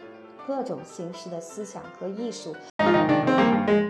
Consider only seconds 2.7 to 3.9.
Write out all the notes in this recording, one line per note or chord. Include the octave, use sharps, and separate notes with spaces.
G#2 D#4
F4
D#3 D#4
D#3 D4
D#3 C4
G2 A#3
G2
G#3